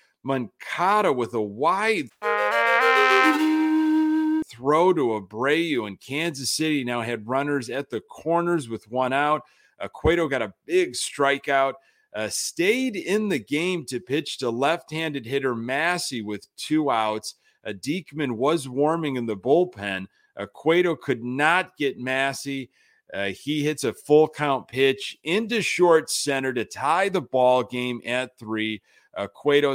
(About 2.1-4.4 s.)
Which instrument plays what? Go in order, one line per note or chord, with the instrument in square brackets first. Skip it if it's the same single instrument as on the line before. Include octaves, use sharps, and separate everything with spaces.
[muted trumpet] G#3 [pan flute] A#4
[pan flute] C5
[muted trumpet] A#3 [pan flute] D5
[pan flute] C5
[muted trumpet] C4 [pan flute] A#4
[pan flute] G#4
G4
D#4
D4
D#4